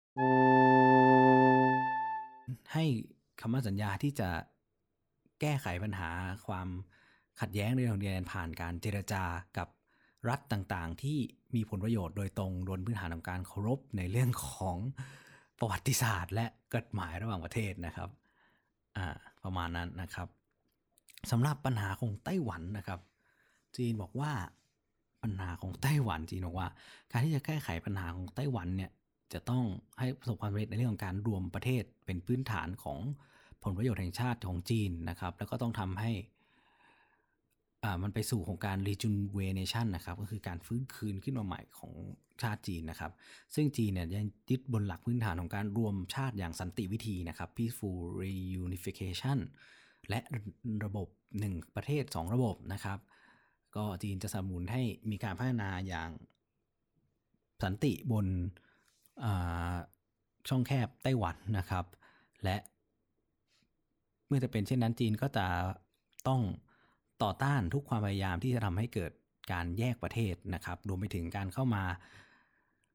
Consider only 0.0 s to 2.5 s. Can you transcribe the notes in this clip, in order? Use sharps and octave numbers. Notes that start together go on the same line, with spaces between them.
C3 A5